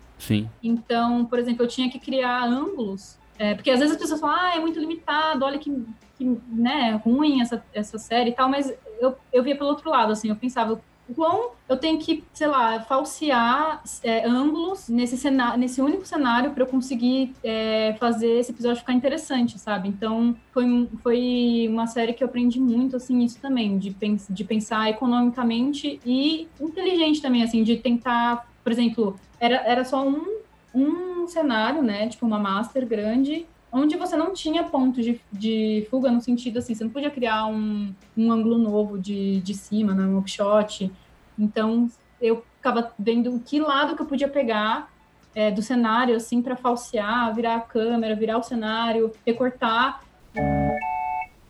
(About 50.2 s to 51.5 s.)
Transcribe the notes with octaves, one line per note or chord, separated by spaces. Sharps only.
D2 D3 G#3 C#4 D5 F#5
F#5 A5